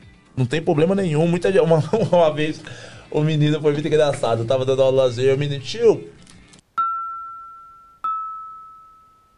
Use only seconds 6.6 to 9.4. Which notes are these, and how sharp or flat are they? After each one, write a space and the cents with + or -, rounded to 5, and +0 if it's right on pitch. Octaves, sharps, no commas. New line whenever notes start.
E6 +35
E6 -20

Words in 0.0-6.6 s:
Não tem problema nenhum. Muita uma, uma vez o menino foi muito engraçado. Eu tava dando aula lazer, o menino, tio,